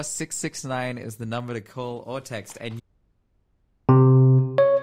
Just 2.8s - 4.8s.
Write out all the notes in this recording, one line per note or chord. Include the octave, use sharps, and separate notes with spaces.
C3
C#5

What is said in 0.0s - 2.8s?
669 is the number to call or text, and